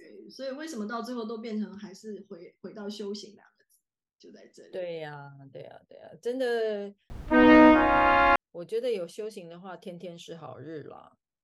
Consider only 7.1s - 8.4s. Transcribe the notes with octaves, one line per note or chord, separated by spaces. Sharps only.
B3 D#4
C#4 F4